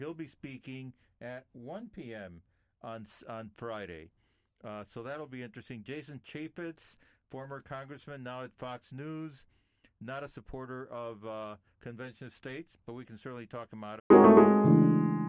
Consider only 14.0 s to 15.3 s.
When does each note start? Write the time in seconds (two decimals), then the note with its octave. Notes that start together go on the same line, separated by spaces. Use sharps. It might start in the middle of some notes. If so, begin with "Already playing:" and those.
14.10 G#3 C4 D#4 F#4 A#4 C#5
14.24 A3
14.37 G#3
14.64 C#3 E3 A3 D4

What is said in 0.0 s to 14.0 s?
He'll be speaking at 1 p.m. on on Friday. Uh, so that'll be interesting. Jason Chaffetz, former congressman, now at Fox News, not a supporter of uh, convention of states, but we can certainly talk him out